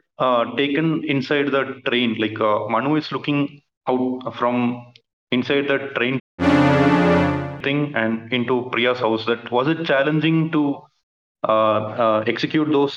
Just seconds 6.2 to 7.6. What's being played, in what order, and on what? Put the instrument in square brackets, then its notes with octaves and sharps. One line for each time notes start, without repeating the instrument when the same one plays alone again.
[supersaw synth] F2 C#3 D4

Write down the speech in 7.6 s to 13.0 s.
thing and into Priya's house. That was it challenging to uh, uh, execute those